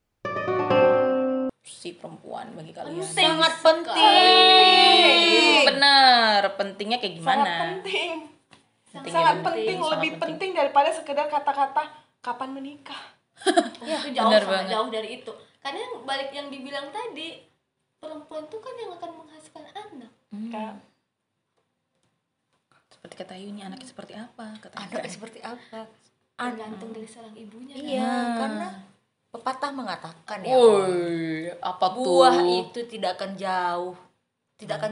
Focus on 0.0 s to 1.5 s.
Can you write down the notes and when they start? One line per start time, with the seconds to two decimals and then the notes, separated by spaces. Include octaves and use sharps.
0.25 D5
0.36 D#5
0.48 F#4
0.59 D4
0.70 C4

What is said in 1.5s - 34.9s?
si perempuan bagi kalian? sangat penting Benar, pentingnya kayak gimana? sangat penting Pentingnya sangat penting, penting sangat lebih penting. penting daripada sekedar kata-kata kapan menikah ya, itu jauh benar sangat banget. jauh dari itu karena yang balik yang dibilang tadi perempuan tuh kan yang akan menghasilkan anak Hmm. Seperti kata Yuni, anaknya seperti apa? Kata anaknya seperti apa tergantung dari seorang ibunya kan. iya Nah. karena pepatah mengatakan ya Woi, apa tuh? buah itu tidak akan jauh tidak akan